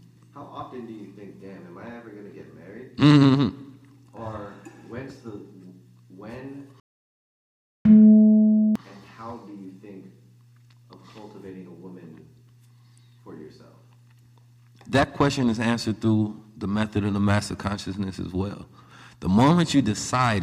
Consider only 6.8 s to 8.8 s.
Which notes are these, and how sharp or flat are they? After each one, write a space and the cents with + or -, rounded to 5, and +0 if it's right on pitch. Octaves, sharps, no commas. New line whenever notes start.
A3 -40